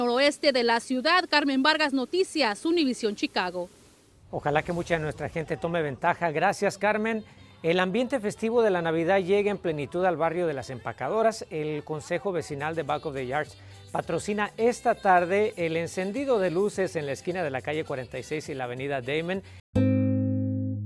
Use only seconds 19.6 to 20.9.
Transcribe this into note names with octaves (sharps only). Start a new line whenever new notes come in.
G#2 C4